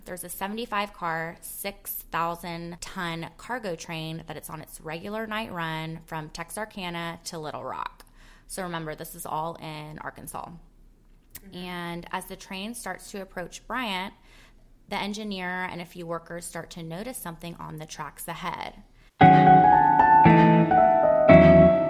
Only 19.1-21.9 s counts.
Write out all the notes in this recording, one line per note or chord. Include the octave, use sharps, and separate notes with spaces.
D#3 F#3 C#4 G#4 F#5
F#5
G#5
A5
A5
E3 A3 D#4 A5
F#5
E5
D#5
E2 D#3 F#3 C#4 E4 E5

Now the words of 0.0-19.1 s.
There's a 75 car, 6,000 ton cargo train that it's on its regular night run from Texarkana to Little Rock. So remember, this is all in Arkansas. And as the train starts to approach Bryant, the engineer and a few workers start to notice something on the tracks ahead.